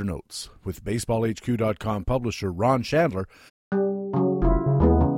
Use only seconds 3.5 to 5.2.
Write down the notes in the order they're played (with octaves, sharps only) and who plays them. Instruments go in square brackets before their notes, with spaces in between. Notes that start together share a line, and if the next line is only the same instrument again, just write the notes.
[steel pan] G3
C#3 F#3
[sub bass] F1 [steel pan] E4 F4
[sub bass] C#3
[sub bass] D#2 [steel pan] E3 G#3 B3
[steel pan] C#3